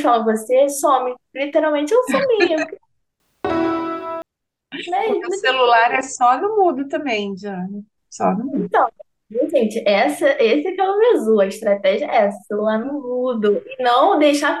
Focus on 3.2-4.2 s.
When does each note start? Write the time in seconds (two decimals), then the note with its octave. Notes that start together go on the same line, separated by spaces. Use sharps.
3.44 F#4
3.50 E4